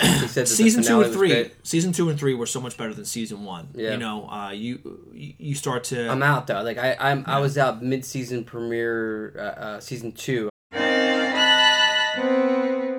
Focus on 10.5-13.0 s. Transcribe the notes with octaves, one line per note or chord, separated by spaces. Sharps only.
C4 C#4 D#4 A#4 D5 F5
D#5 A5 B5 F#6 A#6
B3 C4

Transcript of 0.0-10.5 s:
season two and three, season two and three were so much better than season one. Yeah. You know, uh, you you start to. I'm out though. Like I, I'm, I was out mid-season premiere, uh, uh, season two.